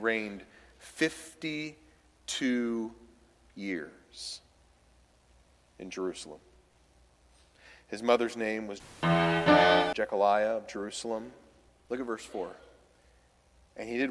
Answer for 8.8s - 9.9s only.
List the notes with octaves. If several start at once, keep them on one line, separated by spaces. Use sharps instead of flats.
E2
F2 D4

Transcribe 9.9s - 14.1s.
Jecoliah of Jerusalem. Look at verse 4. And he did